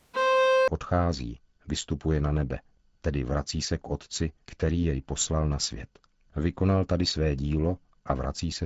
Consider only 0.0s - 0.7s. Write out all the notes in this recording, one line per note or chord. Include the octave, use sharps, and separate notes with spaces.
C5